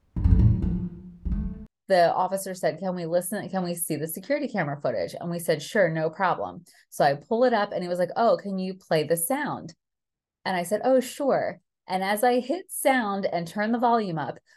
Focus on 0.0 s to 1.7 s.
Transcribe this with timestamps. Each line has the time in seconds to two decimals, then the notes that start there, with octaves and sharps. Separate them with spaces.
0.16 G2
0.24 F2
0.31 G2
0.39 A2
0.62 F3
1.25 G3
1.32 A3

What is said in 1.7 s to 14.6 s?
the officer said, Can we listen? Can we see the security camera footage? And we said, Sure, no problem. So I pull it up and he was like, Oh, can you play the sound? And I said, Oh, sure. And as I hit sound and turn the volume up,